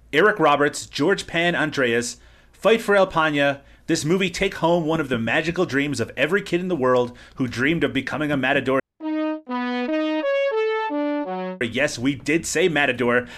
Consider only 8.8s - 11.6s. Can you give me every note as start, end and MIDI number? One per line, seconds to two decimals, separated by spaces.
9.02 9.32 63
9.49 9.87 59
9.88 10.22 63
10.23 10.52 73
10.52 10.89 69
10.90 11.25 62
11.25 11.51 54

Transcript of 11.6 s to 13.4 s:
Yes, we did say matador.